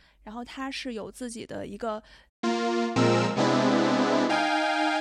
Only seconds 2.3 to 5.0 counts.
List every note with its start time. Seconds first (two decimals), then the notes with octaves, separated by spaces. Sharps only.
2.43 A#3 F4
2.96 A#2 F3 G#3 C4 A#4 E6
3.36 C3 G#3 B3 C4 D4 E4
4.29 D#4 F5 G5 G#5